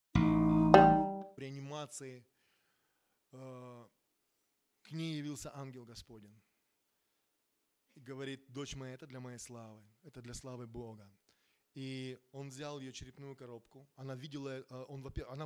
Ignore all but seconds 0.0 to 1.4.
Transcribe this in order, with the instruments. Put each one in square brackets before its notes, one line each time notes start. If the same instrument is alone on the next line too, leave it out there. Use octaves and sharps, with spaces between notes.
[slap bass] A1 [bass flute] D#4
[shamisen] G3